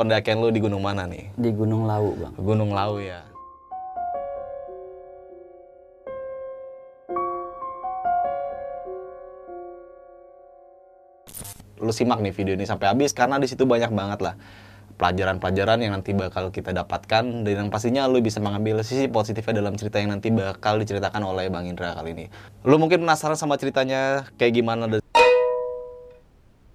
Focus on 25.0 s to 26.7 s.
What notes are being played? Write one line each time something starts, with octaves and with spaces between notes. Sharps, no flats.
B4 D#5 A#5